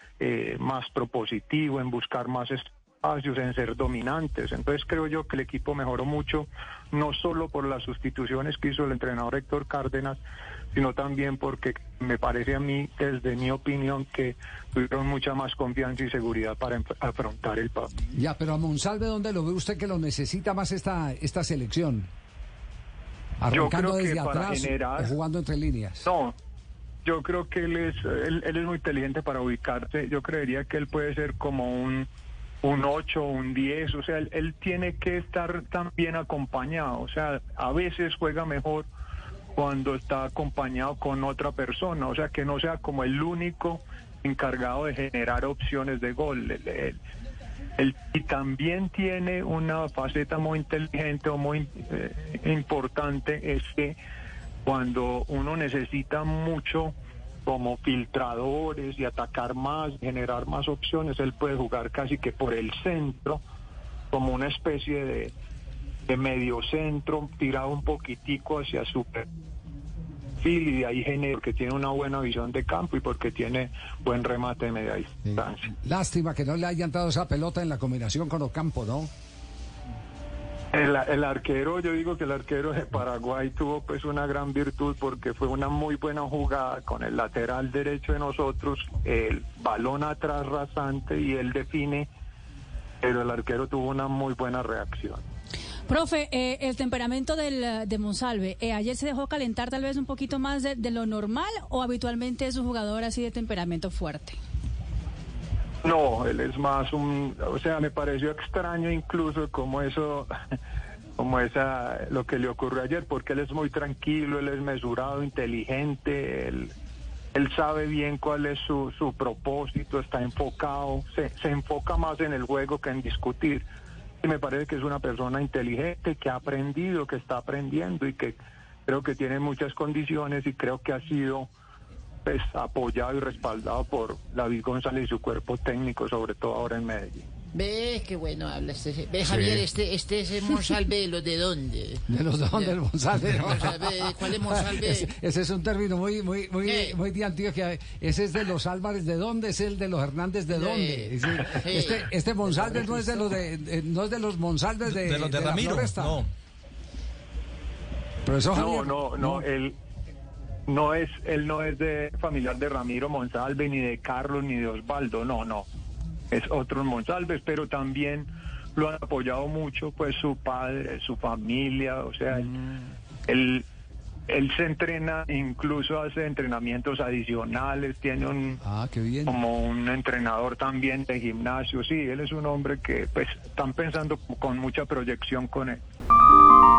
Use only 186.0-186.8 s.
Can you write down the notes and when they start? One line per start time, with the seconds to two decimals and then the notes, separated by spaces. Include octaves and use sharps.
186.10 A#3 D6
186.20 D#6
186.29 D4 G4 D6
186.40 D6
186.49 A#3 C6
186.63 A#5